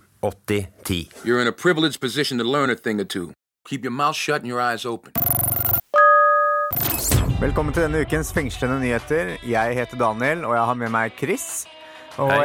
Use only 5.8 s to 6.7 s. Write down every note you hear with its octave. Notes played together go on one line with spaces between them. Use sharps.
D5 D#6 G#6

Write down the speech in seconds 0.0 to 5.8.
80 10. You're in a privileged position to learn a thing or two. Keep your mouth shut and your eyes open.